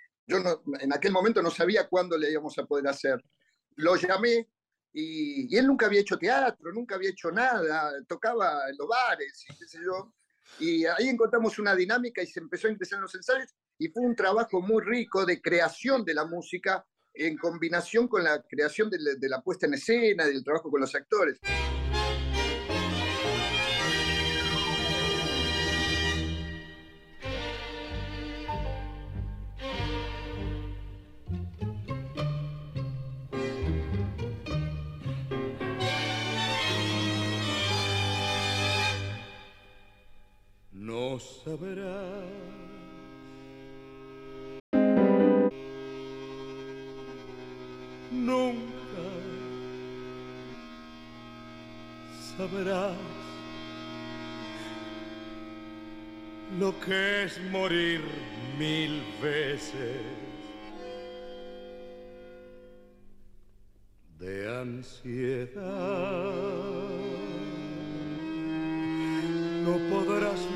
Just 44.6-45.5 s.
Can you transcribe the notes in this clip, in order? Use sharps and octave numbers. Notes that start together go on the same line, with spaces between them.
G#3 C4
G3 B3
B3 D4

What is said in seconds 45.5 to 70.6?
nunca sabrás lo que es morir mil veces de ansiedad. No podrás